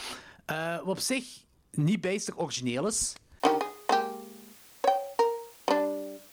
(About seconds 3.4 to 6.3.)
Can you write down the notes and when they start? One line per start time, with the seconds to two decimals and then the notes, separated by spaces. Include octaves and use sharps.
3.43 D3 D#3 G4
3.61 G#4
3.89 G#3 A#3 G4
4.84 C#5 G5
5.19 A#4
5.68 G3 D4